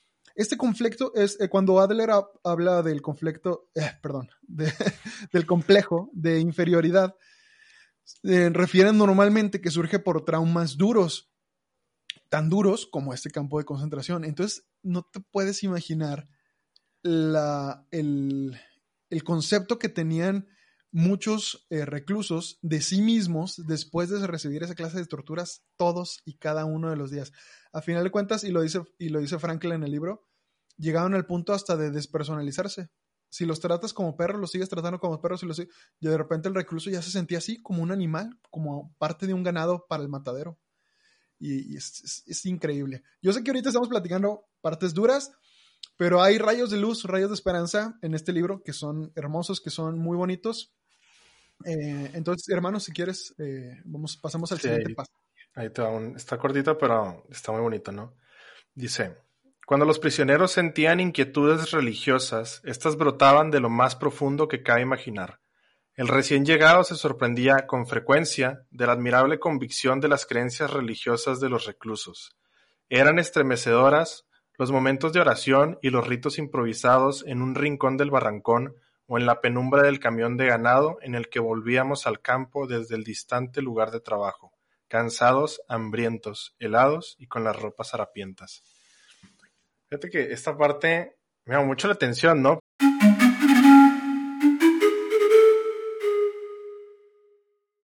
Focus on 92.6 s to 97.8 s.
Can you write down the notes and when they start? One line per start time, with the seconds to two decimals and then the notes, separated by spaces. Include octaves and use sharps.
92.80 C#4
93.01 G#3
93.20 B3
93.41 D4
93.47 C#4
93.54 B3
93.62 C#4
94.41 D4
94.61 E4
94.81 G#4
95.11 A4
95.19 G#4
95.30 A4
96.02 G#4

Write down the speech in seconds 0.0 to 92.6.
Este conflicto es eh, cuando Adler habla del conflicto, eh, perdón, del complejo de inferioridad, eh, refieren normalmente que surge por traumas duros, tan duros como este campo de concentración. Entonces, no te puedes imaginar la, el, el concepto que tenían muchos eh, reclusos de sí mismos después de recibir esa clase de torturas todos y cada uno de los días. A final de cuentas, y lo dice, y lo dice Franklin en el libro, llegaron al punto hasta de despersonalizarse. Si los tratas como perros, los sigues tratando como perros y, los, y de repente el recluso ya se sentía así, como un animal, como parte de un ganado para el matadero. Y, es increíble. Yo sé que ahorita estamos platicando partes duras, pero hay rayos de luz, rayos de esperanza en este libro que son hermosos, que son muy bonitos. Eh, entonces, hermanos, si quieres, eh, vamos, pasamos al siguiente paso. Ahí te va un, está cortito, pero está muy bonito, ¿no? Dice, cuando los prisioneros sentían inquietudes religiosas, estas brotaban de lo más profundo que cabe imaginar. El recién llegado se sorprendía con frecuencia de la admirable convicción de las creencias religiosas de los reclusos. Eran estremecedoras los momentos de oración y los ritos improvisados en un rincón del barrancón o en la penumbra del camión de ganado en el que volvíamos al campo desde el distante lugar de trabajo, cansados, hambrientos, helados y con las ropas harapientas. Fíjate que esta parte me llama mucho la atención, ¿no?